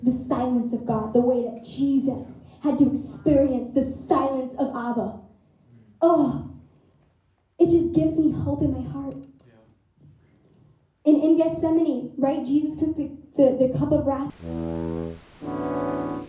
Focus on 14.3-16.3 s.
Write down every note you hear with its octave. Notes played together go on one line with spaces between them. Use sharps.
E2
D2 A2 D3 E3 B3 C#4